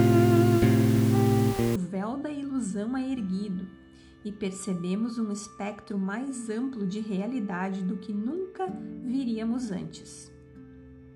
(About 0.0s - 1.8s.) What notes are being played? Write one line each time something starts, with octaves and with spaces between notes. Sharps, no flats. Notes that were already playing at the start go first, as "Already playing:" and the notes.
Already playing: A2 C3 F4
A2 C3
G4
A#2